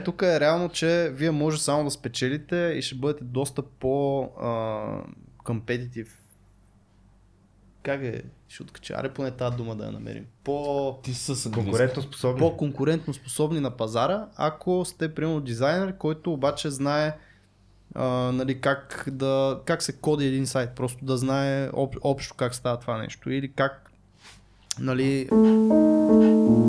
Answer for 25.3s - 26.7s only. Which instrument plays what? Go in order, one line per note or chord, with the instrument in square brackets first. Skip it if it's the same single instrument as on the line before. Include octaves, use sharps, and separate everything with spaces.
[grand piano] A3
D#4
A3
A#2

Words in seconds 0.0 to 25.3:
тук е реално, че вие може само да спечелите и ще бъдете доста по competitive. Как е? Ще откача. Аре поне тази дума да я намерим. По, Ти са. Конкурентно способни. по-конкурентно способни на пазара, ако сте примерно дизайнер, който обаче знае а, нали, как, да, как се коди един сайт, просто да знае об, общо как става това нещо или как, нали,